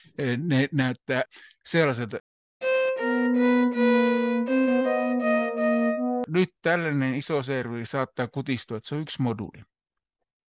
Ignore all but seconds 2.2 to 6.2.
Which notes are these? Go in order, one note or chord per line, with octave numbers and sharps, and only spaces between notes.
C5
B3 A#4
B4
A#3 B4
C4 C5
B3
C4
B3 D#5
A#3 D#5
D#5
B3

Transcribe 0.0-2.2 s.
ne näyttää sellaiselta.